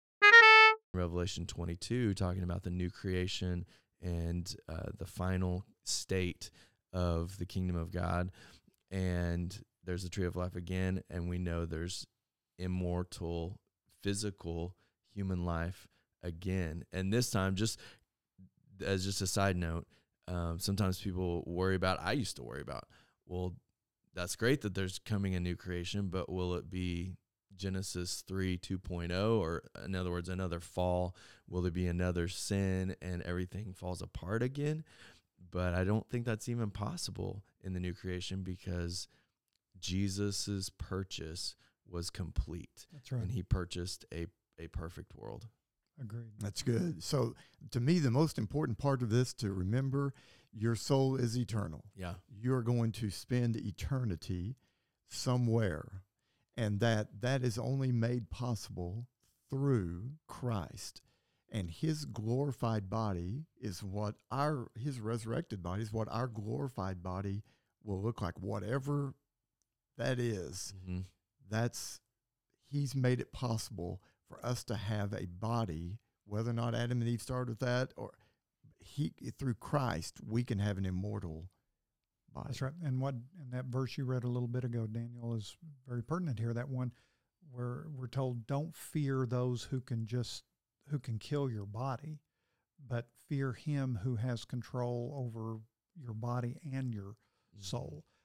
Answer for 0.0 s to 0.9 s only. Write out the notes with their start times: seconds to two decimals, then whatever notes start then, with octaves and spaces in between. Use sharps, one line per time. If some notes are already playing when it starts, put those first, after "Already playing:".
0.23 G#4
0.32 A#4
0.42 A4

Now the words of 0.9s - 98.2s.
revelation 22 talking about the new creation and uh, the final state of the kingdom of god. And there's the tree of life again and we know there's immortal physical human life again. And this time just as just a side note um, sometimes people worry about i used to worry about well that's great that there's coming a new creation but will it be genesis 3 2.0 or in other words another fall? Will there be another sin and everything falls apart again? But i don't think that's even possible in the new creation because jesus's purchase was complete. That's right. And he purchased a, a perfect world. Agreed That's good. So, to me, the most important part of this to remember your soul is eternal. Yeah. You're going to spend eternity somewhere, and that that is only made possible through Christ. And his glorified body is what our his resurrected body is what our glorified body will look like. Whatever that is, hmm that's he's made it possible for us to have a body whether or not adam and eve started with that or he through christ we can have an immortal body That's right. And what and that verse you read a little bit ago, Daniel, is very pertinent here. That one where we're told, "Don't fear those who can just who can kill your body, but fear Him who has control over your body and your Mm-hmm. soul."